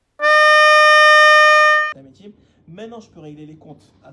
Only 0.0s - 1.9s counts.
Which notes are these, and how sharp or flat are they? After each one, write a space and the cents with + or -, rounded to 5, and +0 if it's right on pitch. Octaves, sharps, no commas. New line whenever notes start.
D#5 -40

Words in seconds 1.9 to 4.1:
Ametim. Maintenant, je peux régler les comptes à